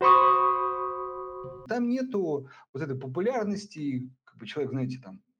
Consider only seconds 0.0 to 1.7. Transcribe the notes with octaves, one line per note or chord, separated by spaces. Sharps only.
F#4 C5 B5 C#6 D#6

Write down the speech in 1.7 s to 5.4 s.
там нету вот этой популярности, как бы человек, знаете, там